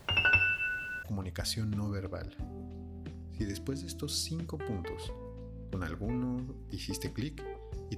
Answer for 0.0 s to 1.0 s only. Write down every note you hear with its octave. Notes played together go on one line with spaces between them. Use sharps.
F7
E7
F#6
E7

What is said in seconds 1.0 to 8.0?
comunicación no verbal. Si después de estos cinco puntos, con alguno hiciste clic y